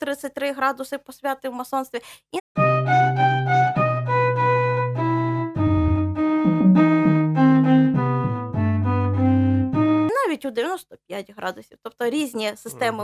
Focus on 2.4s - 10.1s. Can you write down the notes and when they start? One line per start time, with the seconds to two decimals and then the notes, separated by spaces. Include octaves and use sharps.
2.57 C3 D#5
2.87 F#5
3.17 G5
3.46 F#5
3.76 B2 D#5
4.07 B4
4.36 B4
4.96 E4
5.56 G2 D#4
5.67 F#2
5.77 E2
5.87 F#2
6.16 D#4
6.45 E3
6.60 F#3
6.75 E3 D#4
7.05 D#3
7.35 C4
7.65 C4
7.94 C3 B3
8.24 A2
8.54 G2 A3
8.84 B3
9.14 C4
9.73 A2 D#4